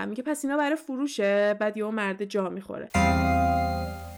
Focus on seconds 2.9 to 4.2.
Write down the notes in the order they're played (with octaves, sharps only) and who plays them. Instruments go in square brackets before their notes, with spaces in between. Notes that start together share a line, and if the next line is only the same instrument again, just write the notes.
[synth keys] E2 G3 C4 F5 D#6 C7